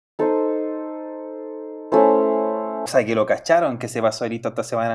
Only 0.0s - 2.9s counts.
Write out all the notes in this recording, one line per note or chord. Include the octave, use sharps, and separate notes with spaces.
D#4 A4 C5 D#5
A3 C#4 E4 C5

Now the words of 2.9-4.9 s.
sea, que lo cacharon que se pasó de listo esta semana